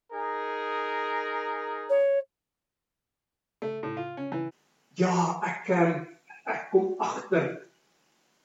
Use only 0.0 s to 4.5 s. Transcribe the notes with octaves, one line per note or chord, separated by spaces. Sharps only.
D#4 G#4 A#4
C#5
A3
A2
F4
C#4
E3